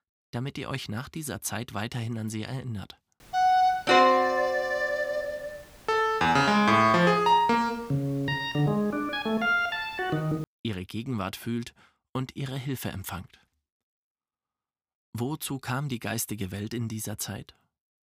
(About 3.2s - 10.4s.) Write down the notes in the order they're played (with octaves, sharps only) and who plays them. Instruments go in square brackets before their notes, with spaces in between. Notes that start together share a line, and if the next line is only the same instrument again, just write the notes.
[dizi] F#5
[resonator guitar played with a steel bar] C4 F#4 C5 [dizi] D5
[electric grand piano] A4
E2
C#3
G#3
A2
F3
G#4
A#5
A#3
[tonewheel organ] C#3
A#5
D3
G#3
D4
G#5
A3
F5
A5
F#4
D#3